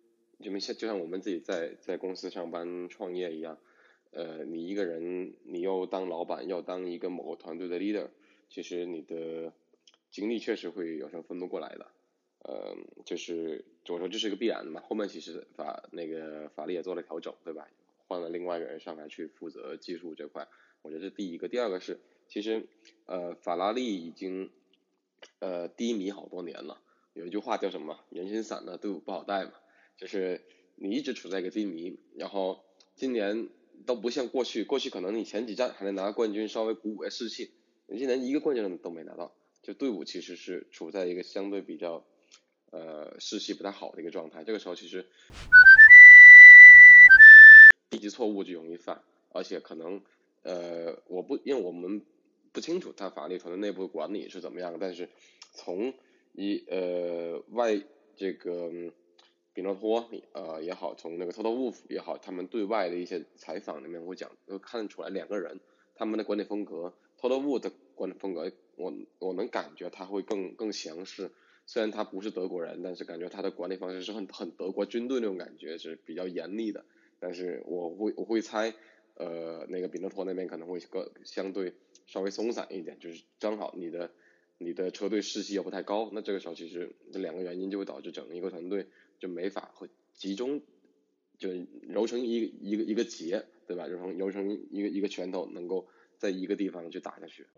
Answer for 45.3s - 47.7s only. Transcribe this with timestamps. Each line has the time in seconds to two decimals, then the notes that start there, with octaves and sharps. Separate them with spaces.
45.53 F#6
45.65 G6
45.78 A6
45.89 B6
47.10 G6
47.19 A6